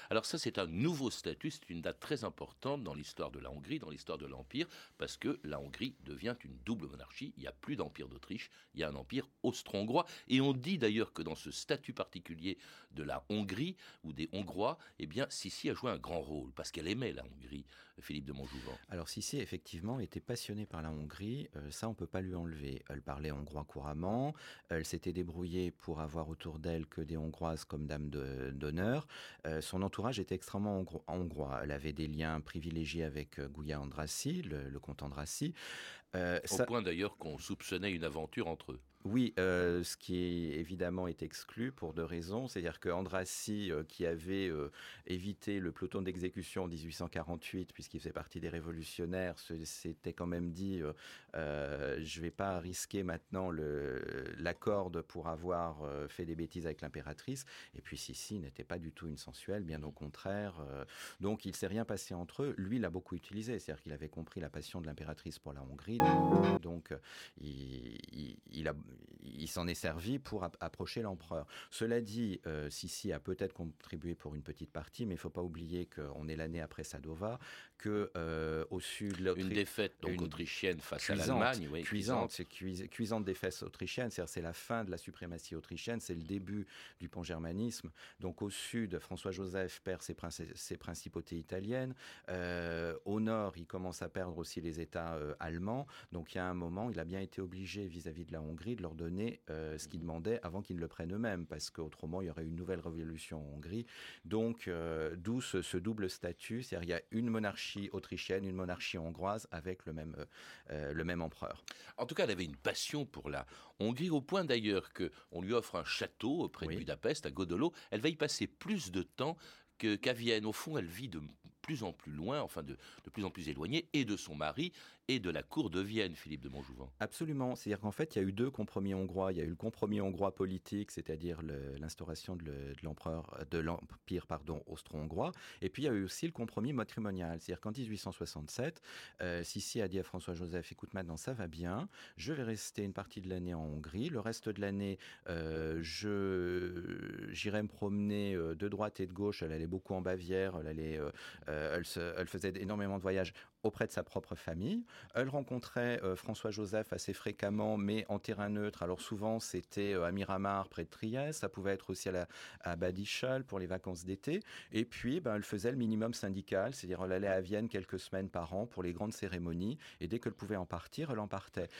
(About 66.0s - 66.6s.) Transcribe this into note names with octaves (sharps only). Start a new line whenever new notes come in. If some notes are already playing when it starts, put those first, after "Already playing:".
Already playing: F2 D#3 G#5
G2 F3